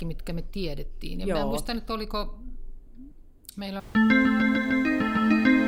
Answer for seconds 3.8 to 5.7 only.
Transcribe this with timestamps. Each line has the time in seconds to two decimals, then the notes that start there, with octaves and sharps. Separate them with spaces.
3.95 A3
4.10 C4
4.25 A3
4.40 C4
4.55 C4
4.71 C4
4.85 D#4
5.00 A3
5.15 A3
5.30 D#4
5.45 C4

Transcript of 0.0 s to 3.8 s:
mitkä me tiedettiin. Ja Joo. mä en muista nyt, oliko Meillä